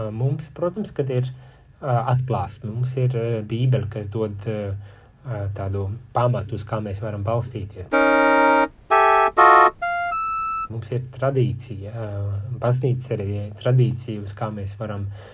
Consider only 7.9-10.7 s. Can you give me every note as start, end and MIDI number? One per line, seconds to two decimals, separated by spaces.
7.92 8.64 61
7.92 8.64 63
7.92 8.64 70
8.91 9.27 67
8.91 9.27 69
8.91 9.27 76
8.91 9.27 80
9.37 9.67 65
9.37 9.67 66
9.37 9.67 69
9.37 9.67 75
9.82 10.10 77
10.11 10.64 88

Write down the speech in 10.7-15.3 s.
Mums ir tradīcija, baznīca arī tradīcija, uz kā mēs varam